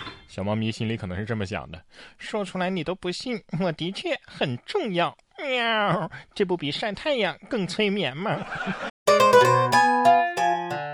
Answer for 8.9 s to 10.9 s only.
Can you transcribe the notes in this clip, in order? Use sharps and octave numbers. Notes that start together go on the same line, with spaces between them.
G#3 D5
C5
B4
B2 C5
B3 G#5
F4
F3 G#5
D3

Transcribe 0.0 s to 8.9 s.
小猫咪心里可能是这么想的：说出来你都不信，我的确很重要。喵，这不比晒太阳更催眠吗？